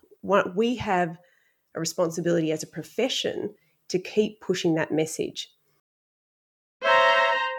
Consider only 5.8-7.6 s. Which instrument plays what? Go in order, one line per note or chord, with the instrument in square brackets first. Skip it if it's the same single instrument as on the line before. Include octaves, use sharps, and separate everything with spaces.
[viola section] C5 A#5 [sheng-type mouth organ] C#5 E5